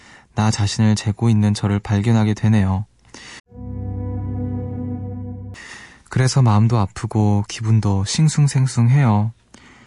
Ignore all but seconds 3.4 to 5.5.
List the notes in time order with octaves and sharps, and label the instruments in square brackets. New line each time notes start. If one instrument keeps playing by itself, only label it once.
[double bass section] F1 C2 G2 B3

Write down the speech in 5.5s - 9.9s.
그래서 마음도 아프고 기분도 싱숭생숭해요.